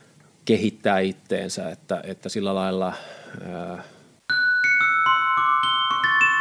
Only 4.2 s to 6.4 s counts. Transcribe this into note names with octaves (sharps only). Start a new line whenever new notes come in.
F#6
C#7
E6
C6
D6
G7
C#6
A6
E7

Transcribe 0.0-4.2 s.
kehittää itteensä, että, että sillä lailla ää,